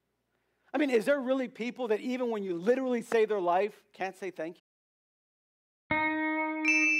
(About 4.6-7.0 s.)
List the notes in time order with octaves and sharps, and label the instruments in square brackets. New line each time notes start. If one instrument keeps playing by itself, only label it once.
[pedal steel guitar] D#4
[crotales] D7 E7